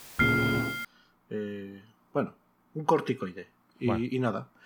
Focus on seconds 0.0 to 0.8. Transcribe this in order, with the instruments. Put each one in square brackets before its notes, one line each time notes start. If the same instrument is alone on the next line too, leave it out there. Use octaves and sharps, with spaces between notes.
[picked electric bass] D1 A#2 C#3 [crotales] F6 C7